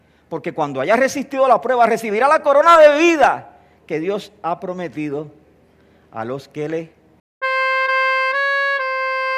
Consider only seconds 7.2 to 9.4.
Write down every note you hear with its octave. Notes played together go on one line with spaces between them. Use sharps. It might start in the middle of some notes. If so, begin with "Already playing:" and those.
C5
C5
C#5
C5